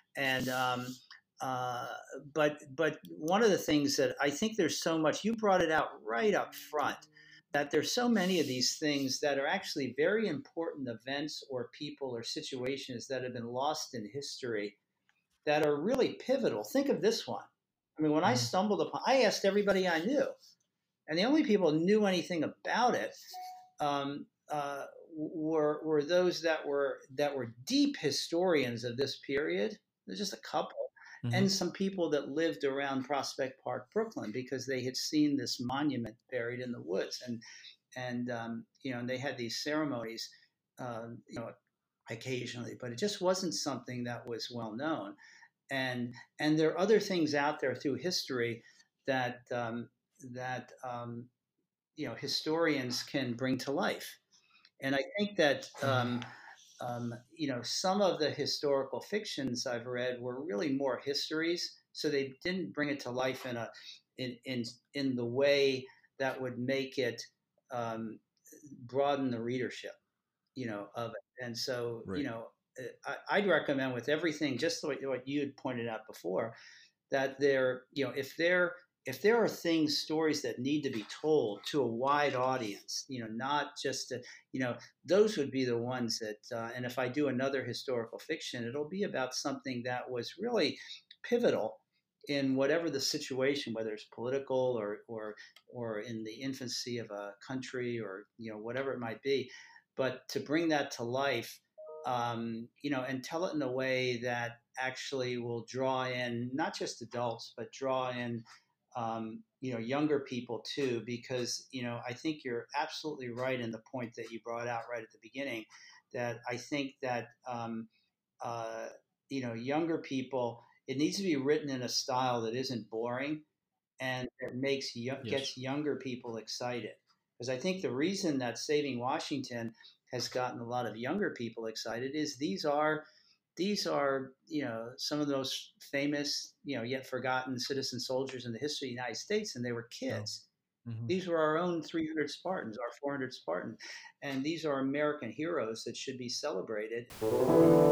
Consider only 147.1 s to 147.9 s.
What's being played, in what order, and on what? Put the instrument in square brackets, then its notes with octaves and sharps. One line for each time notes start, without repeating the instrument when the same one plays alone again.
[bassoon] A2
B2
C3
[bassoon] D3 [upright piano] E3 B3 E4